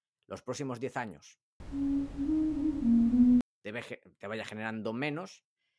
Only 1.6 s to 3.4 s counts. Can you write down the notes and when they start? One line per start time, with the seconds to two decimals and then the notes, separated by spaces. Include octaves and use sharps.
1.72 C#4
2.18 C#4
2.26 D#4
2.55 C#4
2.63 D#4
2.72 C#4
2.83 A#3
3.10 B3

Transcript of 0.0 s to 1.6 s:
los próximos 10 años